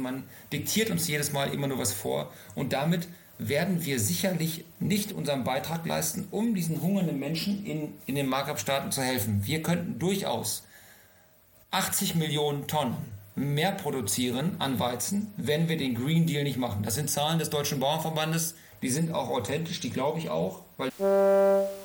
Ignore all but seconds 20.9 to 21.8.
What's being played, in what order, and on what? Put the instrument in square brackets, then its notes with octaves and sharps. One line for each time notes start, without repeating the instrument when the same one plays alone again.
[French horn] G3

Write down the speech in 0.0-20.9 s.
Man diktiert uns jedes Mal immer nur was vor. Und damit werden wir sicherlich nicht unseren Beitrag leisten, um diesen hungernden Menschen in, in den Markabstaaten zu helfen. Wir könnten durchaus 80 Millionen Tonnen mehr produzieren an Weizen, wenn wir den Green Deal nicht machen. Das sind Zahlen des Deutschen Bauernverbandes, die sind auch authentisch, die glaube ich auch, weil